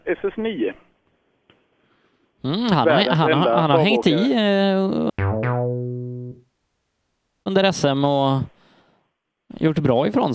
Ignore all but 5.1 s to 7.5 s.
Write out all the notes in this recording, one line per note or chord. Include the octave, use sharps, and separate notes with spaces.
G2
A2
B2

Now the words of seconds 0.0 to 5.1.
SS9. Mm, han, har, han, har, han har hängt i eh,